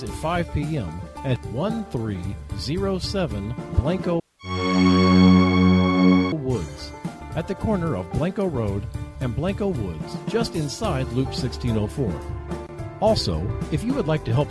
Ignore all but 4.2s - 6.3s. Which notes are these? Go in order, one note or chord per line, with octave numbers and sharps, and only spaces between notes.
F#2 C#6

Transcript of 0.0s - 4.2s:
at 5 p.m. at 1307 Blanco